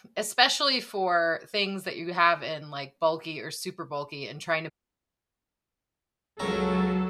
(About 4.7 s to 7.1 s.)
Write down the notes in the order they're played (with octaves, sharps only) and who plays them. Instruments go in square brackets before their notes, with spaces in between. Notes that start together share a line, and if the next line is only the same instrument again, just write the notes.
[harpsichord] C#2 C#4 A#4 [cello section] F#3 [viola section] A4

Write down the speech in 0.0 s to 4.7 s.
especially for things that you have in like bulky or super bulky and trying to